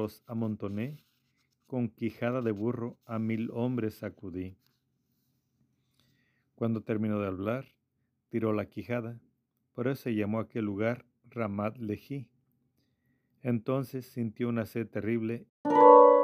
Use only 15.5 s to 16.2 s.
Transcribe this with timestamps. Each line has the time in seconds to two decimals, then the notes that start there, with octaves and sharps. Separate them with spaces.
15.65 D4
15.70 A#4
15.75 B4
15.80 C#5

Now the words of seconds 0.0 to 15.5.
los amontoné, con quijada de burro a mil hombres sacudí. Cuando terminó de hablar, tiró la quijada. Por eso se llamó aquel lugar Ramat Lejí. Entonces sintió una sed terrible